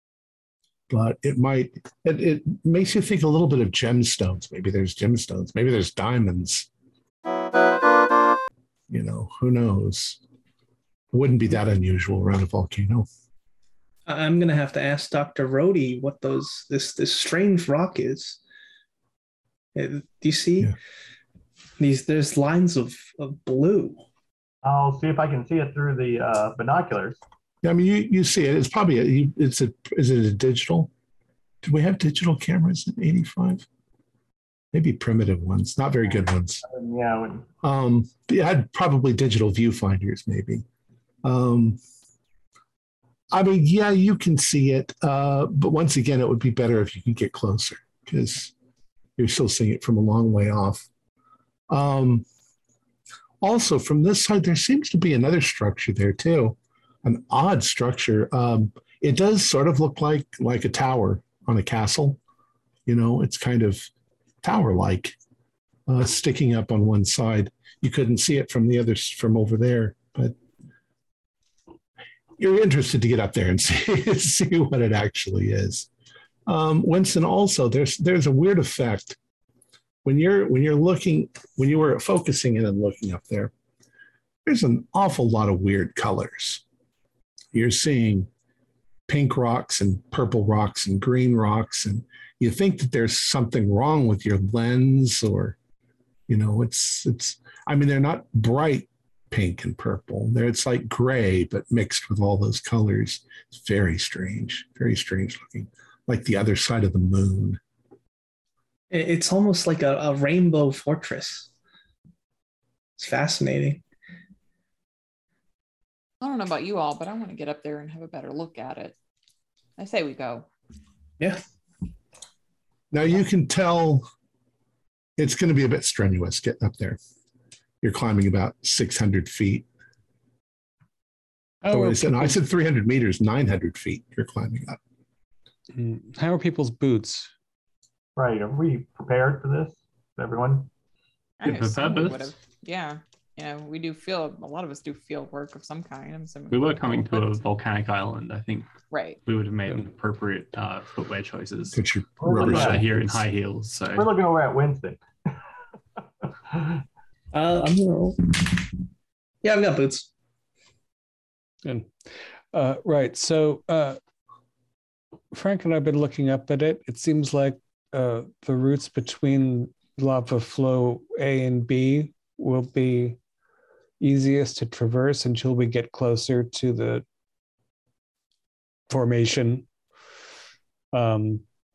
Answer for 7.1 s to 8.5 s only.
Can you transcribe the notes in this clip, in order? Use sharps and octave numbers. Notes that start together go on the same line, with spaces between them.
F#3 B3 E4
F#3 B3 E4 B4
C5
A#3 D4 F4 B4
A#3 D4 F4 C5